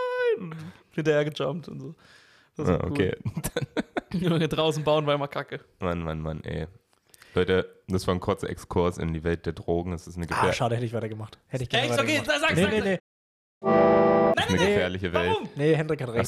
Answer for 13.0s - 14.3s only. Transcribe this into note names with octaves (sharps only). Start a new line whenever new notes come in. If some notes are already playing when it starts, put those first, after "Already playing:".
A#2 E3 G3 A3 G4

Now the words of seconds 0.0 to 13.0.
nein! Hinterher gejumpt und so. Das Ah, okay. cool. Junge, draußen bauen war immer kacke. Mann, Mann, Mann, ey. Leute, das war ein kurzer Exkurs in die Welt der Drogen. Das ist eine, Ah, gefähr schade, hätte ich weitergemacht. Hätte ich gerne Echt? Okay, weitergemacht. sag, sag, nee, nee, nee.